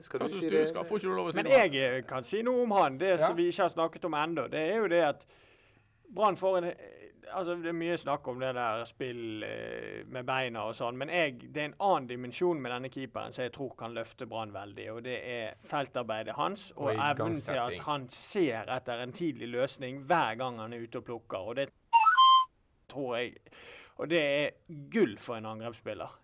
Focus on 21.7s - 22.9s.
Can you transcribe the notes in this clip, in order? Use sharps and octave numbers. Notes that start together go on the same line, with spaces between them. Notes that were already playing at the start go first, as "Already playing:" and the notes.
A#5
A5
E6
F#6
C6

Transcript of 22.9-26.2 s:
tror jeg Og det er gull for en angrepsspiller.